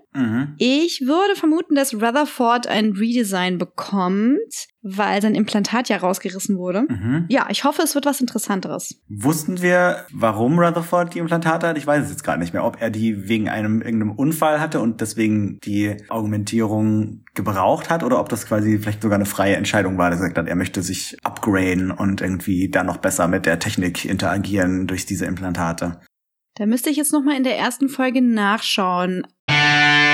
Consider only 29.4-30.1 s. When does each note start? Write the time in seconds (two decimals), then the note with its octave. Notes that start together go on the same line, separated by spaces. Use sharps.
29.49 D3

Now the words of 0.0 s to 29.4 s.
Mhm. Ich würde vermuten, dass Rutherford ein Redesign bekommt, weil sein Implantat ja rausgerissen wurde. Mhm. Ja, ich hoffe, es wird was Interessanteres. Wussten wir, warum Rutherford die Implantate hat? Ich weiß es jetzt gerade nicht mehr. Ob er die wegen einem irgendeinem Unfall hatte und deswegen die Augmentierung gebraucht hat oder ob das quasi vielleicht sogar eine freie Entscheidung war, dass er gesagt hat, er möchte sich upgraden und irgendwie dann noch besser mit der Technik interagieren durch diese Implantate. Da müsste ich jetzt noch mal in der ersten Folge nachschauen.